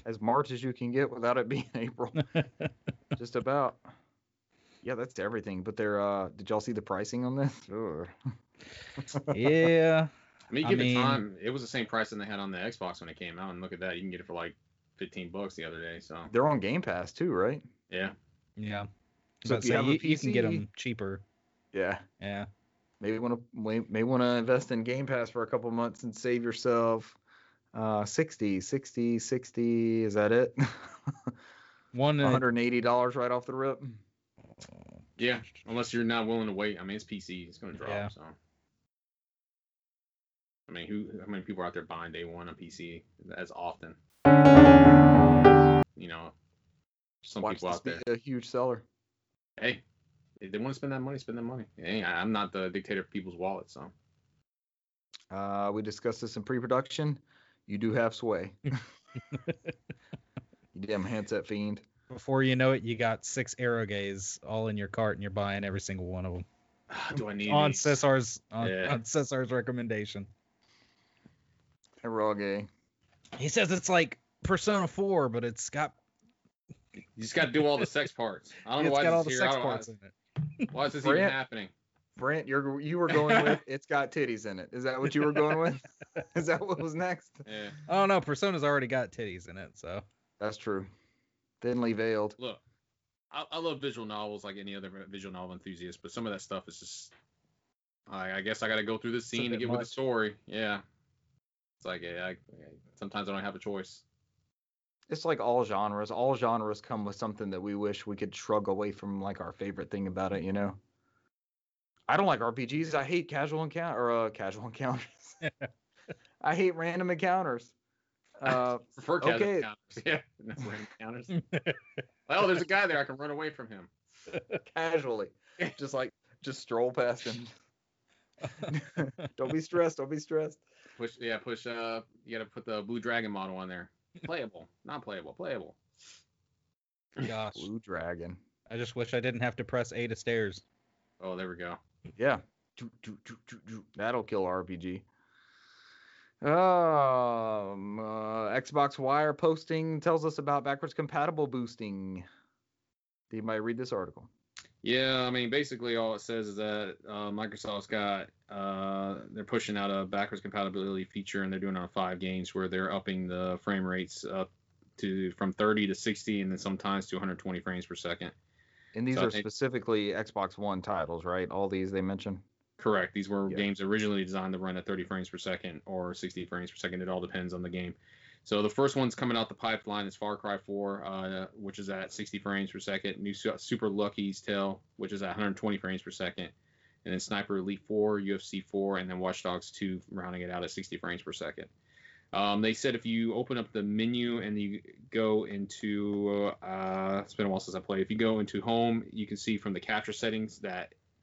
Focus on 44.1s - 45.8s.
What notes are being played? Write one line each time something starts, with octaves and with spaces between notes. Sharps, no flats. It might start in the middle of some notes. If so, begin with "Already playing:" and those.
D3 C#4
C#4
E2 D4
C#4
D3
E2
D3 G4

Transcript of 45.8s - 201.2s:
You know, some Watch people out there. A huge seller. Hey, if they want to spend that money, spend that money. Hey, I'm not the dictator of people's wallets, so. Uh, we discussed this in pre-production. You do have sway. you damn handset fiend. Before you know it, you got six Aerogaze all in your cart, and you're buying every single one of them. Do I need on these? Cesar's on, Yeah. on Cesar's recommendation. Eroge. He says it's like Persona 4, but it's got You just got to do all the sex parts. I don't know why got all this the is here. Sex parts in it. Why is this even happening? Brant, you're you were going with it's got titties in it. Is that what you were going with? Is that what was next? Yeah. Oh no, Persona's already got titties in it, so That's true. Thinly veiled. Look, I, I love visual novels like any other visual novel enthusiast, but some of that stuff is just. I, I guess I got to go through the scene to bit get with the story. Yeah. It's like yeah, I, sometimes I don't have a choice. It's like all genres. All genres come with something that we wish we could shrug away from, like our favorite thing about it. You know. I don't like RPGs. I hate casual encounter or uh, casual encounters. I hate random encounters. Uh, Prefer casual Okay. encounters. Yeah. That's random encounters. oh, there's a guy there. I can run away from him. casually, just like just stroll past him. don't be stressed. Don't be stressed. Push. Yeah. Push. Uh. You got to put the blue dragon model on there. Playable. Not playable. Playable. gosh, Blue dragon. I just wish I didn't have to press A to stairs. Oh, there we go. Yeah. That'll kill RPG. Um, uh, Xbox Wire posting tells us about backwards compatible boosting. Did anybody read this article? Yeah, I mean, basically all it says is that uh, Microsoft's got uh, they're pushing out a backwards compatibility feature, and they're doing it on five games where they're upping the frame rates up to from 30 to 60, and then sometimes to 120 frames per second. And these So are think- specifically Xbox One titles, right? All these they mention. Correct. These were Yeah. games originally designed to run at 30 frames per second or 60 frames per second. It all depends on the game. So the first one's coming out the pipeline is Far Cry 4, uh, which is at 60 frames per second. New Super Lucky's Tale, which is at 120 frames per second. And then Sniper Elite 4, UFC 4, and then Watch Dogs 2, rounding it out at 60 frames per second. Um, they said if you open up the menu and you go into, uh, it's been a while since I played. If you go into home, you can see from the capture settings that